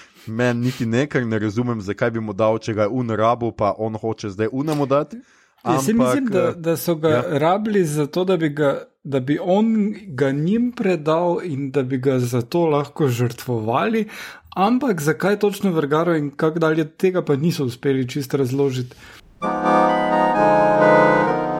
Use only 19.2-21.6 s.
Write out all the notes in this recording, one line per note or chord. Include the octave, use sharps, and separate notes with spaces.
F3 G#3 B3 D#4 D6
D6
B5
A#5
D3 F3 G#3 D#4 G#5
B4
D3 F3 B3 D#4 A#4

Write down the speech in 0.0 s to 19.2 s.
Meni niti ne, ker ne razumem, zakaj bi mu dal, če ga je unrabu, pa on hoče zdaj unemu dati. Jaz si mislim, da, eh, da so ga ja. ja. rabili zato, da bi, ga, da bi on ga njim predal in da bi ga zato lahko žrtvovali, ampak zakaj točno Vergaro in kako dalje tega pa niso uspeli čisto razložiti.